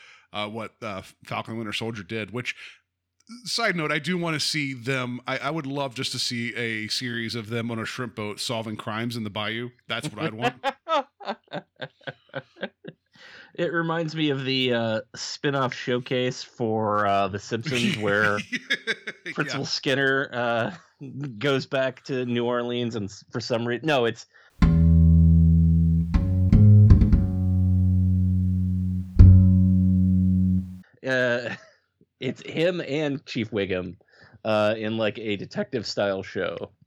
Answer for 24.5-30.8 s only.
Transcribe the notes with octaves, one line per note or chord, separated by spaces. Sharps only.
E2
F#2
G#2
F#2
G#2
F#2
F#2